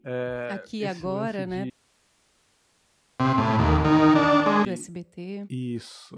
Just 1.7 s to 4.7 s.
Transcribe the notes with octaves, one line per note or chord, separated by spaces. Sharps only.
C3
A2
D#2
D#3
D4
G#3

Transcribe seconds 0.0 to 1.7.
É, Aqui agora, né, de...